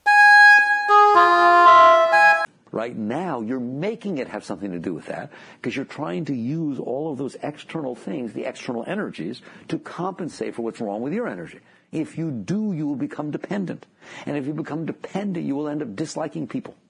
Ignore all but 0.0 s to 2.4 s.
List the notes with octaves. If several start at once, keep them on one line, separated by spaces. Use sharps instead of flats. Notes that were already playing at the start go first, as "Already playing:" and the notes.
G#5
G#4
F4
E5
G#5